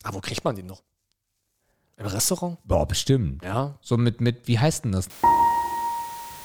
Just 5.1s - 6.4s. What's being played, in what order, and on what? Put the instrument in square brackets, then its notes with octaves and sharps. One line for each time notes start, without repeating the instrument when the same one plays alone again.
[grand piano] A#5